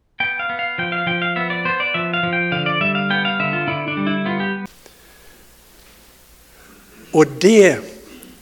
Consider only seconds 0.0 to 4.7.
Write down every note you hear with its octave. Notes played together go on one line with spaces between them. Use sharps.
B3 G5
F5
B3
F5
F3 G5
F5
F3 G5
F5
B3 E5
D5
B3 C5
D5
F3 E5
F5
F3
G5
D3 F5
D5
G3 E5
F5
B3 G5
F5
D3 E5
F4
D3 E4
D4
G3
E4
B3 F4
G4